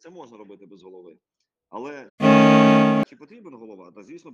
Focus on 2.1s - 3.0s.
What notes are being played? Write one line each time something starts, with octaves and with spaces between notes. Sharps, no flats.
D#3 A3 C#4